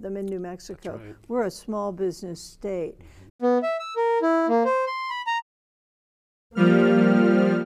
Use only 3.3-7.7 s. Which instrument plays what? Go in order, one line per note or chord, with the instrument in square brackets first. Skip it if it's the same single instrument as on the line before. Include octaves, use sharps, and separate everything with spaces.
[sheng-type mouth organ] B3
E5
E6
A#4
E4
A#3
C5
C6
B5
A#5
[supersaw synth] F3 G3 F6 [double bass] A#3